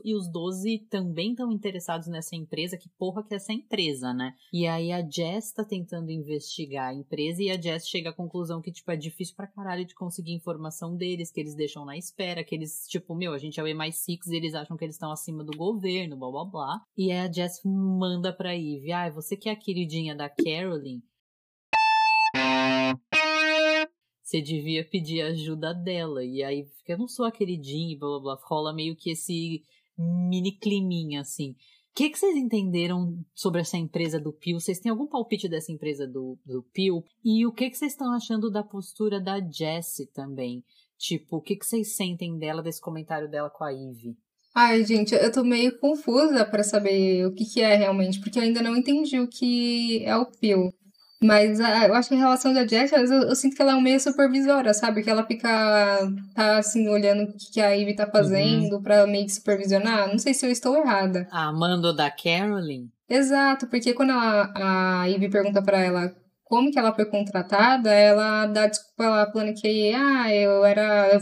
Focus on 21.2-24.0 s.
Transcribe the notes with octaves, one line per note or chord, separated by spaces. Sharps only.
A5
C3
D#4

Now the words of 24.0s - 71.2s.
você devia pedir ajuda dela. E aí fica, eu não sou a queridinha, blá blá blá. Rola meio que esse mini climinha, assim. O que, que vocês entenderam sobre essa empresa do Pio? Vocês têm algum palpite dessa empresa do, do Pio? E o que, que vocês estão achando da postura da Jessie também? Tipo, o que, que vocês sentem dela, desse comentário dela com a Ivy? Ai, gente, eu tô meio confusa para saber o que, que é realmente, porque eu ainda não entendi o que é o Pio. Mas a, eu acho que a relação da Jess, eu, eu, sinto que ela é meio supervisora, sabe? Que ela fica, tá assim, olhando o que, que a Ivy tá fazendo uhum. pra meio que supervisionar. Não sei se eu estou errada. A Amanda da Carolyn? Exato, porque quando ela, a Ivy pergunta para ela como que ela foi contratada, ela dá desculpa lá falando que, ah, eu era, eu